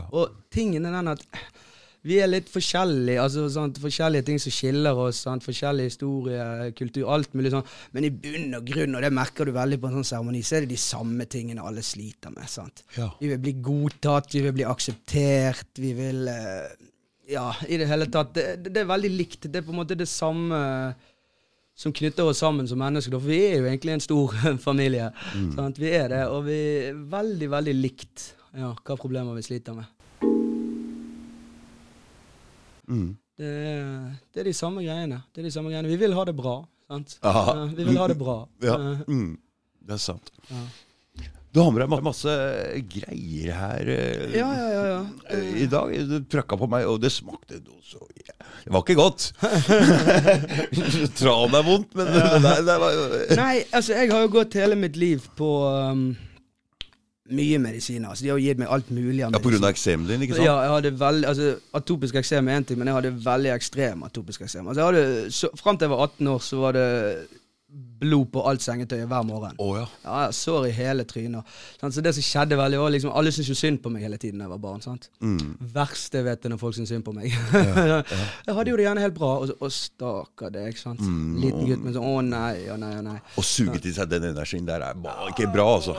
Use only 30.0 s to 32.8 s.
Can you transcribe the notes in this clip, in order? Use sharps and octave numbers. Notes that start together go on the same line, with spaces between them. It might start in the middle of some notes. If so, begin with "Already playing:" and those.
A#3 C#4 D#4 G4 G#4 A#4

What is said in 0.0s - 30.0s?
Og tingen er den at vi er litt forskjellige. altså sant? Forskjellige ting som skiller oss. sant? Forskjellig historie, kultur, alt mulig sånn. Men i bunn og grunn, og det merker du veldig på en sånn seremoni, så er det de samme tingene alle sliter med. sant? Ja. Vi vil bli godtatt, vi vil bli akseptert, vi vil eh, Ja, i det hele tatt. Det, det, er veldig likt. Det er på en måte det samme som knytter oss sammen som mennesker. For vi er jo egentlig en stor familie. Sant? Vi er det, og vi er veldig, veldig likt ja, hva problemer vi sliter med.